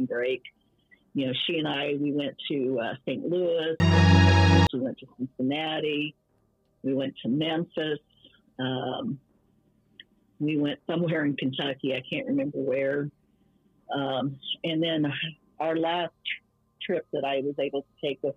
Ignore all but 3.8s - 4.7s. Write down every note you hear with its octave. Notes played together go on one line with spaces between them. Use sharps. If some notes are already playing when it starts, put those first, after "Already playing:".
Already playing: F#2 E3 A#5
G#5
A#5